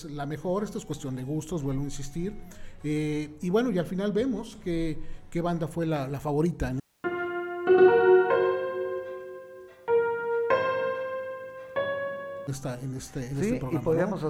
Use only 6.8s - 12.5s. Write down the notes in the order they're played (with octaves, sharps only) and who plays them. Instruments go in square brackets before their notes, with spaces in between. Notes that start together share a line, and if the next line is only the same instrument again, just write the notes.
[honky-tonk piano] F4
F#4
F#4
A#4
C5
A#4
C5
C#5